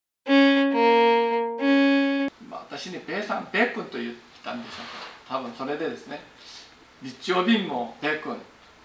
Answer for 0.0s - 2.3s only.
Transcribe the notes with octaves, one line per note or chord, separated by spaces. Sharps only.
C#4
A#3
C#4